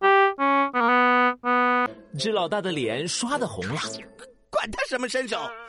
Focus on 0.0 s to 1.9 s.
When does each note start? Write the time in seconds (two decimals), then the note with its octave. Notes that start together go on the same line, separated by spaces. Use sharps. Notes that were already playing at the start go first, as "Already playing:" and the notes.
0.03 G4
0.39 C#4
0.74 B3
0.81 A#3
0.89 B3
1.46 B3